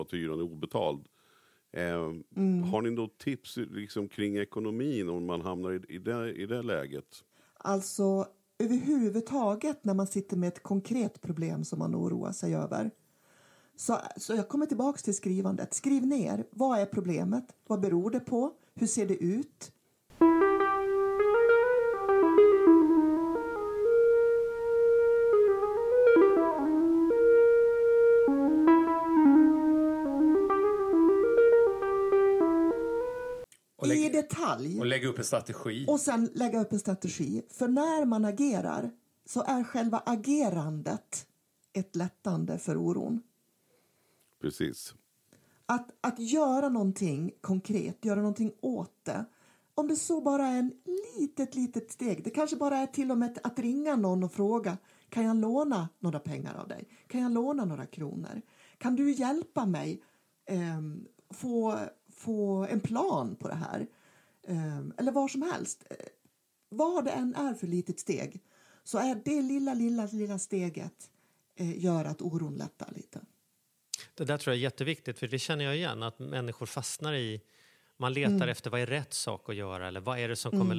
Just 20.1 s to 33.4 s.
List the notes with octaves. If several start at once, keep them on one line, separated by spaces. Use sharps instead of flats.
E4
G4
G4
G#4
A#4
A#4
B4
A#4
G4
G4
E4
G#4
G4
E4
D#4
E4
D#4
E4
A#4
G#4
A#4
G#4
G4
G#4
A#4
B4
A#4
E4
G4
E4
D#4
C#4
D#4
E4
A#4
C#4
D#4
E4
E4
D#4
C#4
D#4
C#4
D#4
G4
G4
G#4
G4
E4
G4
A#4
A#4
A#4
G4
G4
G4
E4
A#4
B4